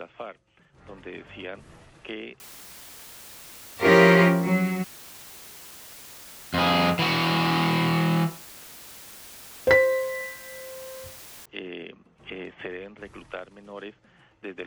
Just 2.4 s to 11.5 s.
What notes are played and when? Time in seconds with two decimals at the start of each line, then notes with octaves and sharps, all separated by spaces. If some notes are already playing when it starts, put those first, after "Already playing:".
3.81 F3 C#4 E4 F4 G4 A#4
4.43 F#3
6.54 F2 G#4
6.99 E3 F#4
9.67 C5 B6